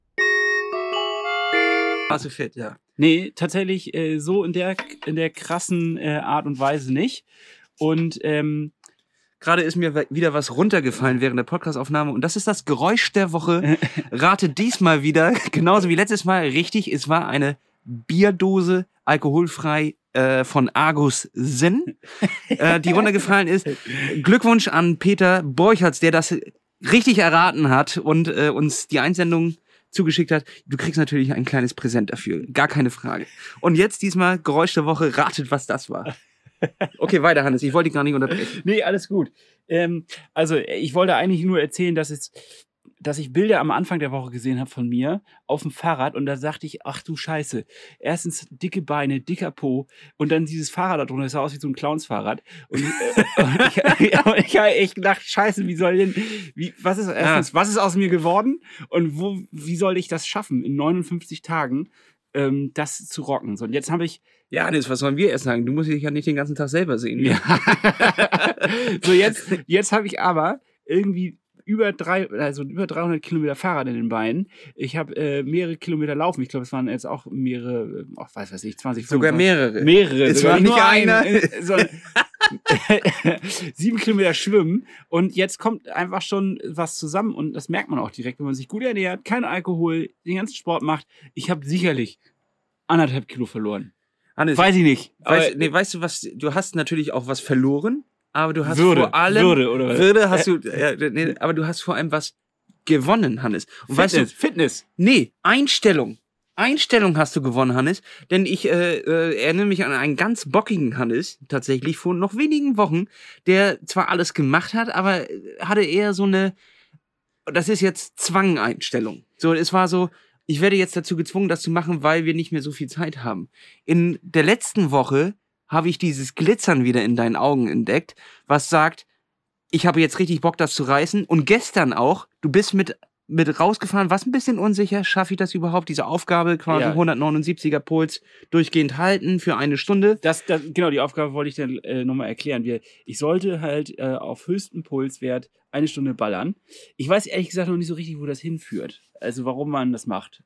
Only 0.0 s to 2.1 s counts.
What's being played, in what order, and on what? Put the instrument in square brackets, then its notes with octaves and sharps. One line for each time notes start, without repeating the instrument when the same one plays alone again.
[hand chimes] F#4 G#4 [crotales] C#6 C#7 [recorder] A#6
[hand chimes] F#4 [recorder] E5 [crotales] D6
[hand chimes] G#4 G#5 [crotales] C#6 D6 F#7
[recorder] F5
[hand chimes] E4 G#4 A#4 [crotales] A6 C7 D7
[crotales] C#7 D7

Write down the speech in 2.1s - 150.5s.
warst du fit, ja. Nee, tatsächlich äh, so in der, in der krassen äh, Art und Weise nicht. Und ähm, Gerade ist mir wieder was runtergefallen während der Podcastaufnahme und das ist das Geräusch der Woche. Rate diesmal wieder, genauso wie letztes Mal, richtig, es war eine Bierdose, alkoholfrei äh, von Argus Sinn, äh, die runtergefallen ist. Glückwunsch an Peter Borchertz, der das richtig erraten hat und äh, uns die Einsendung zugeschickt hat. Du kriegst natürlich ein kleines Präsent dafür, gar keine Frage. Und jetzt diesmal Geräusch der Woche, ratet, was das war. Okay, weiter, Hannes, ich wollte dich gar nicht unterbrechen. nee, alles gut. Ähm, also ich wollte eigentlich nur erzählen, dass es dass ich Bilder am Anfang der Woche gesehen habe von mir auf dem Fahrrad und da sagte ich, ach du Scheiße, erstens dicke Beine, dicker Po und dann dieses Fahrrad da drunter, das sah aus wie so ein Clownsfahrrad. Und, äh, und ich, ich habe echt gedacht, Scheiße, wie soll denn, wie, was ist erstens, was ist aus mir geworden und wo, wie soll ich das schaffen, in 59 Tagen ähm, das zu rocken? So, und jetzt habe ich Ja, Hannes, was sollen wir erst sagen? Du musst dich ja nicht den ganzen Tag selber sehen. Ja. so, jetzt, jetzt habe ich aber irgendwie über drei, also über 300 Kilometer Fahrrad in den Beinen. Ich habe äh, mehrere Kilometer laufen. Ich glaube, es waren jetzt auch mehrere, ach, weiß weiß ich, 20, Sogar 25. mehrere. Mehrere. Es sogar war nicht nur ein, einer. äh, sondern sieben Kilometer schwimmen und jetzt kommt einfach schon was zusammen und das merkt man auch direkt, wenn man sich gut ernährt, kein Alkohol, den ganzen Sport macht. Ich habe sicherlich anderthalb Kilo verloren. Hannes, Weiß ich nicht. aber- nee, weißt du was? Du hast natürlich auch was verloren, aber du hast Würde, vor allem Würde, oder was? Würde hast du, ja, nee, aber du hast vor allem was gewonnen, Hannes. Und weißt du, Fitness, Fitness. Nee, Einstellung. Einstellung hast du gewonnen, Hannes. Denn ich äh, äh, erinnere mich an einen ganz bockigen Hannes, tatsächlich vor noch wenigen Wochen, der zwar alles gemacht hat, aber äh, hatte eher so eine, das ist jetzt Zwangeinstellung. So, es war so, ich werde jetzt dazu gezwungen, das zu machen, weil wir nicht mehr so viel Zeit haben. In der letzten Woche habe ich dieses Glitzern wieder in deinen Augen entdeckt, was sagt, ich habe jetzt richtig Bock, das zu reißen. Und gestern auch, du bist mit, mit rausgefahren, warst ein bisschen unsicher, schaffe ich das überhaupt, diese Aufgabe, quasi Ja. 179er Puls durchgehend halten für eine Stunde. Das, das, genau, die Aufgabe wollte ich dann äh, nochmal erklären. Wir, ich sollte halt äh, auf höchstem Pulswert eine Stunde ballern. Ich weiß ehrlich gesagt noch nicht so richtig, wo das hinführt. Also warum man das macht.